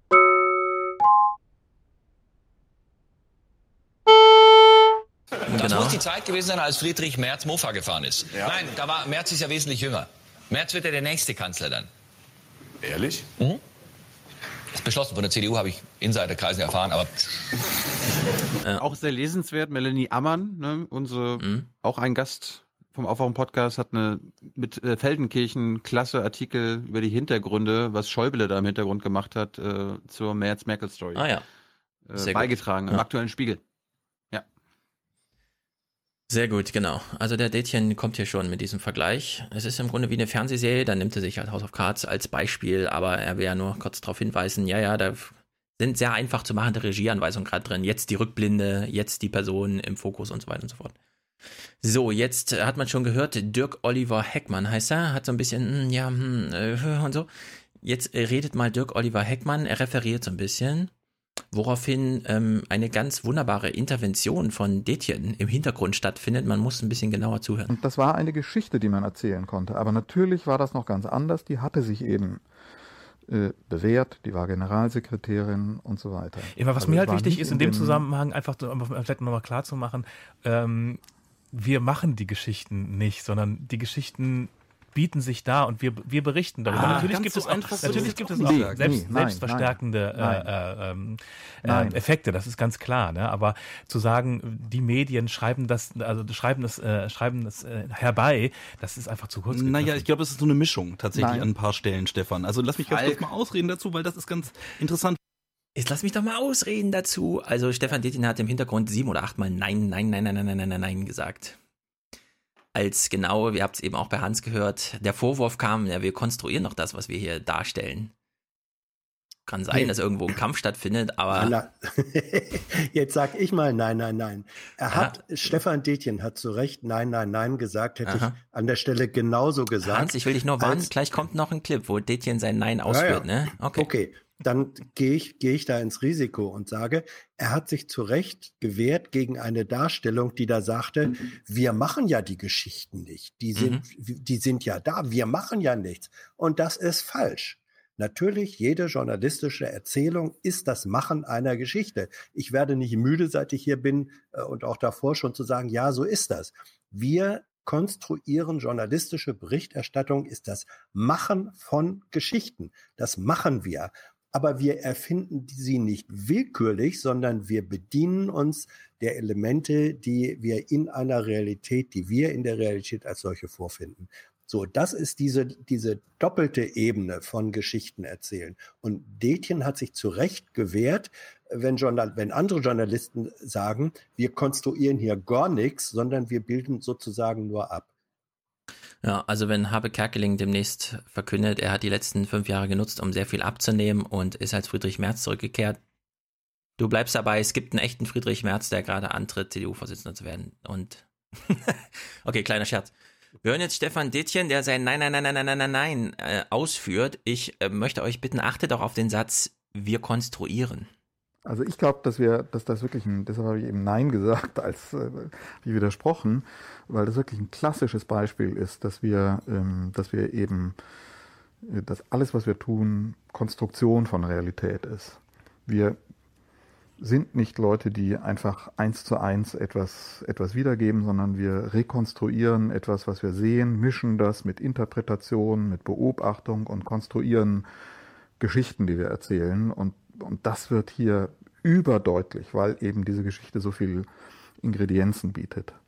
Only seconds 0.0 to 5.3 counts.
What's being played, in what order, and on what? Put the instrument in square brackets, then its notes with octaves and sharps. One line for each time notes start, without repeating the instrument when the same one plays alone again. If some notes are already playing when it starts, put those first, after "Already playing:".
[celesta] F#4 C#5 D#6 E6 C#7
G#5 C6
[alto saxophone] A4